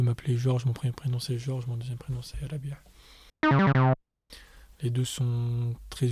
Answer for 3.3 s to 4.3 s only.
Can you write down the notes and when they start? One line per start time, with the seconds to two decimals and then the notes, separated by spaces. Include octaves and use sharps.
3.43 D#4
3.51 C#3
3.59 G3
3.67 C#3
3.75 C3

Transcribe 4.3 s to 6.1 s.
Les deux sont très